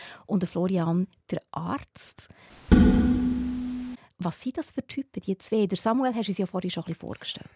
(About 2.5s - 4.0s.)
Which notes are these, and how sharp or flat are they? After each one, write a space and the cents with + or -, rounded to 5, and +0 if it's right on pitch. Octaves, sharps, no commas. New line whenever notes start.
B3 +20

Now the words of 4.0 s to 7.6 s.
was sind das für Typen, die zwei? Der Samuel hast du uns ja vorhin schon ein bisschen vorgestellt.